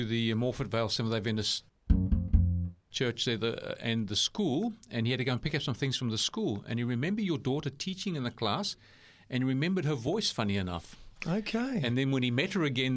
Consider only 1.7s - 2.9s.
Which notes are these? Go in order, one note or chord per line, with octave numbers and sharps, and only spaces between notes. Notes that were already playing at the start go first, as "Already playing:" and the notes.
F#2
F2
F2